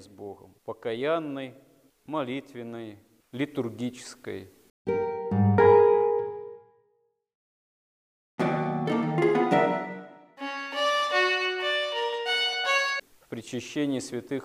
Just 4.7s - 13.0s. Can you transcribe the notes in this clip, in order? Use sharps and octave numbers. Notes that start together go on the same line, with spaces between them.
G4 A#4
G#2 G3
G#4 A#4 G#5 B5
D#2 B2 F#3 D5
A#3 D#4 A4
D#3
F4 G#4
B3 F4 F#5
F#3 D4 A#4 E5
C#4
D5
F#4
D5
A#4
F#5
C#5